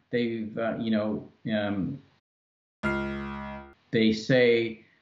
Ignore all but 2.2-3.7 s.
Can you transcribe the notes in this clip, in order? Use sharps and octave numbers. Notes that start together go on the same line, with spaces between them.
C#2 F6 C7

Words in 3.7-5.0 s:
they say